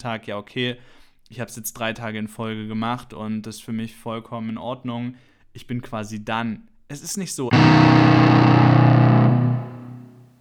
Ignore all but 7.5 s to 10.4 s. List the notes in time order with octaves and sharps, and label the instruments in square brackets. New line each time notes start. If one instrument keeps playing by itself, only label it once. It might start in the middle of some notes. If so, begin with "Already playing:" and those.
[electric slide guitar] B2 D#3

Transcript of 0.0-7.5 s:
Tag, ja, okay, ich habe es jetzt drei Tage in Folge gemacht und das ist für mich vollkommen in Ordnung. Ich bin quasi dann. Es ist nicht so.